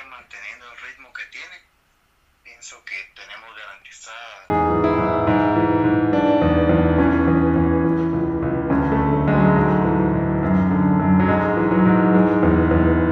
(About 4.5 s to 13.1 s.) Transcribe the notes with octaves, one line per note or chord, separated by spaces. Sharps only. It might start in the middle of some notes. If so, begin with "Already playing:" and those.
Already playing: E2 G#2 G#4
E3
E4
G#2
G#2
E3
G#2
E3 D4
E2
E2
E3 C#4
E2
E2
E3
C#2
C#2
D2 C#4
A3
D3
A3
D2 G#3
F#3
G#2
E3
G#2
F#2
D3
F#2
F#3
G#2 G#3
E3
F#3
G#2
E3 G#3
E2
E2